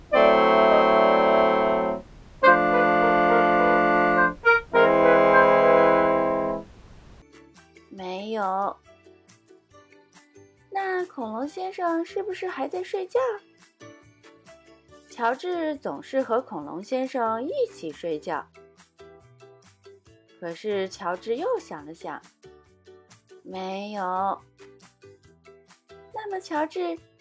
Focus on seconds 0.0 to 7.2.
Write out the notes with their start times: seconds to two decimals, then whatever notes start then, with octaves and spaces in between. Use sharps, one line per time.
0.13 F#3 A3 C4 E4 D5
0.70 D#5
0.99 D5
2.43 F3 A3 D4 C5
2.72 B4
3.01 A#4
3.29 A#4
3.58 B4
4.16 C5
4.45 A#4
4.73 E3 G#3 C4 E4 A#4
5.03 B4
5.31 C5
5.61 B4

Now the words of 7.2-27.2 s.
没有。那恐龙先生是不是还在睡觉？乔治总是和恐龙先生一起睡觉，可是乔治又想了想，没有。那么，乔治，